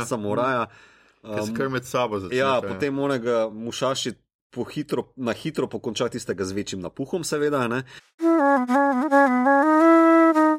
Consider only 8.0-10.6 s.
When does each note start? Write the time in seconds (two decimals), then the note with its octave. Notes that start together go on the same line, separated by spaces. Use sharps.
8.21 E4
8.39 C#4
8.57 B3
8.67 B3
8.75 C#4
8.92 B3
9.02 D#4
9.10 C#4
9.27 B3
9.46 C#4
9.63 D#4
9.80 E4
10.34 D#4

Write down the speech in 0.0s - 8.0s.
samuraja. Um, ki se kar med sabo začne. Ja, potem onega mušaši hitro, na hitro pokončati tistega z večjim napuhom, seveda, ne?